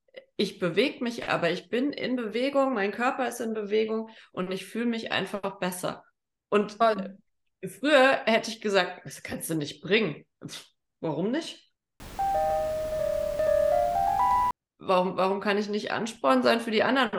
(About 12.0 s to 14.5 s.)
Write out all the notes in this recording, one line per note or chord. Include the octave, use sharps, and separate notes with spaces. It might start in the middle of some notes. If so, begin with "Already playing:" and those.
G5
D#5
D#5
D#5
D5
D#5
D5
F5
G5
G#5
B5
B5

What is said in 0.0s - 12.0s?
ich bewege mich aber, ich bin in Bewegung, mein Körper ist in Bewegung und ich fühle mich einfach besser. Und Voll. äh, früher hätte ich gesagt, das kannst du nicht bringen. Pff, warum nicht?